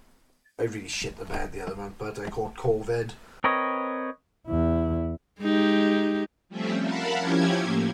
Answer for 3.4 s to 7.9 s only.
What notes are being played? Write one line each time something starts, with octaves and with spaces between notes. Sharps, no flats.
C4 A#4 B4 C#5 D#5
E2 E4
G#3 D#4 G4
F3 G3 A3 C4 C#4 E5
A#4 F5 F#5 A5 B5
F3 C#4 E4 G4 G#6
A2 A#3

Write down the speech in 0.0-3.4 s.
I really shit the bed the other month. But I caught COVID.